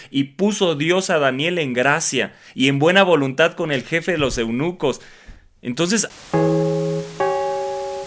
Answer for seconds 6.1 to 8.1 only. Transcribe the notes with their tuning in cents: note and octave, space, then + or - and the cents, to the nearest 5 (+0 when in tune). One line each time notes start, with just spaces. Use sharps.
E3 -25 G#4 +0 C#5 -35
G4 -25 C#5 +0 G#5 -5